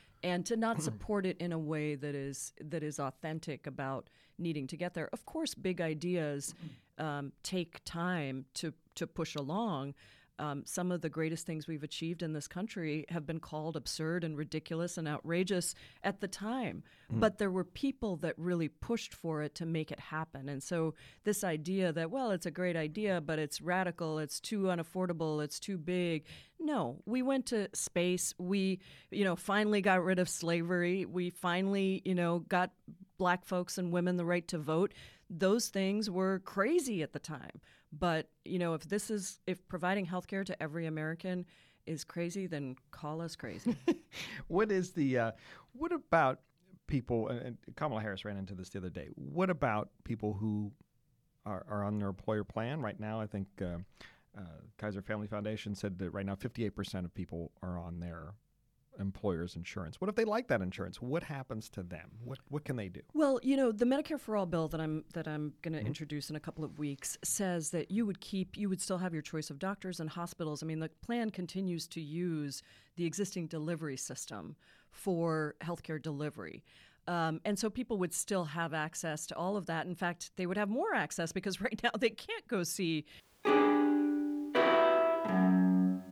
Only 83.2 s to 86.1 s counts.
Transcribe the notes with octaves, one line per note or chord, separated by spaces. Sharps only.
D4 G4 G#4
E4 F#4 G4 B4 D5
F#2 A2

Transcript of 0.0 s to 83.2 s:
and to not support it in a way that is that is authentic about needing to get there. Of course, big ideas um, take time to to push along. Um, some of the greatest things we've achieved in this country have been called absurd and ridiculous and outrageous at the time. But there were people that really pushed for it to make it happen. And so, this idea that, well, it's a great idea, but it's radical, it's too unaffordable, it's too big. No, we went to space. We, you know, finally got rid of slavery. We finally, you know, got black folks and women the right to vote. Those things were crazy at the time. But, you know, if this is, if providing health care to every American is crazy, then call us crazy. what is the? Uh, what about people? And Kamala Harris ran into this the other day. What about people who are, are on their employer plan right now? I think uh, uh, Kaiser Family Foundation said that right now 58% of people are on their employers' insurance? What if they like that insurance? What happens to them? What what can they do? Well, you know, the Medicare for All bill that I'm that I'm going to Mm-hmm. introduce in a couple of weeks says that you would keep you would still have your choice of doctors and hospitals. I mean, the plan continues to use the existing delivery system for healthcare delivery. Um, and so people would still have access to all of that. In fact, they would have more access because right now they can't go see,